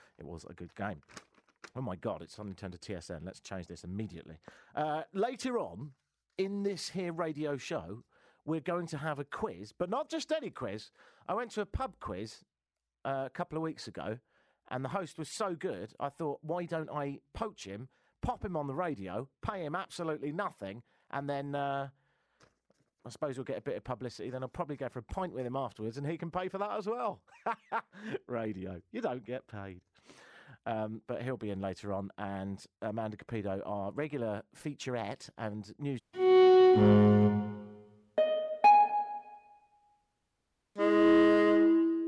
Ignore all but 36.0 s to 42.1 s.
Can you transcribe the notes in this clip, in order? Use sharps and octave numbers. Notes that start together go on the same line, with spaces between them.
F#4
G#2
D#5
G#5
G#3 E4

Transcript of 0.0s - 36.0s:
It was a good game. Oh my God, it's suddenly turned to TSN. Let's change this immediately. Uh, later on in this here radio show, we're going to have a quiz, but not just any quiz. I went to a pub quiz uh, a couple of weeks ago, and the host was so good, I thought, why don't I poach him, pop him on the radio, pay him absolutely nothing, and then uh, I suppose we'll get a bit of publicity. Then I'll probably go for a pint with him afterwards, and he can pay for that as well. radio, you don't get paid. Um, but he'll be in later on, and Amanda Capito, our regular featurette and news